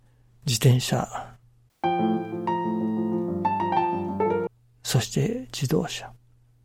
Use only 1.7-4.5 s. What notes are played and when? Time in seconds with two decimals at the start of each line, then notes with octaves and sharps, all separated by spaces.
1.84 F3 G5
1.99 A2
2.16 A2
2.32 F3
2.47 F3 A#5
2.64 A2
2.81 A2
2.97 F3
3.12 F3
3.28 G2
3.45 G2 A5
3.60 F3 A#5
3.72 G5
3.76 F3 A5
3.92 G2
4.08 G2
4.20 A4
4.25 F3 A#4